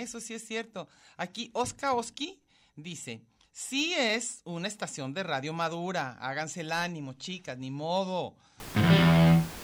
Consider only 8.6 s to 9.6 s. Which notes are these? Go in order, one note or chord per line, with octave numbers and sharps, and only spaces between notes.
G#2
E2
G3
E2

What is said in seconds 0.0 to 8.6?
eso sí es cierto. Aquí Oscar Oski dice, sí es una estación de radio madura, háganse el ánimo, chicas, ni modo.